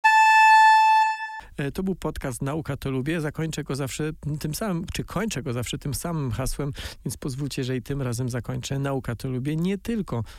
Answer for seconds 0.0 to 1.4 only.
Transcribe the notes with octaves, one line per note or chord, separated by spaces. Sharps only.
A5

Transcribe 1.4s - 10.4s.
E, to był podcast Nauka to lubię. Zakończę go zawsze tym samym, czy kończę go zawsze tym samym hasłem, więc pozwólcie, że i tym razem zakończę. Nauka to lubię nie tylko